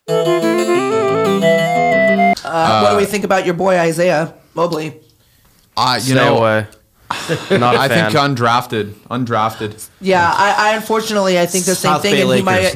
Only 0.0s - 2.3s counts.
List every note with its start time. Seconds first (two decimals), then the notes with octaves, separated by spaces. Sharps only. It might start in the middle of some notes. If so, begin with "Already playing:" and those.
0.08 E3 A4
0.25 E3 F4
0.42 A3 E4
0.54 F4
0.58 C4
0.66 F4
0.75 C3 G4
0.90 A2 A4
1.02 G4
1.08 A1
1.15 A4
1.25 G3 G4
1.42 E3 E5
1.58 E3
1.67 F5
1.75 E2
1.92 C2 E5
2.08 C2
2.17 F5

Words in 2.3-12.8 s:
Uh, what do we think about your boy Isaiah Mobley? I, you Stay know, away. Not a I fan. think undrafted, undrafted. Yeah, I, I unfortunately I think the same South thing, Bay and he might.